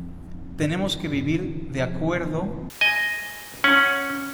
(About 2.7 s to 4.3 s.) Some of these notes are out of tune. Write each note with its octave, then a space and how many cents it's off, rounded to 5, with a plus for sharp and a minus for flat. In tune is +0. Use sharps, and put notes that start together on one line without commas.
D#5 +0 G#5 +5
C#4 +0 F#5 -10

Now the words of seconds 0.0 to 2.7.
Tenemos que vivir de acuerdo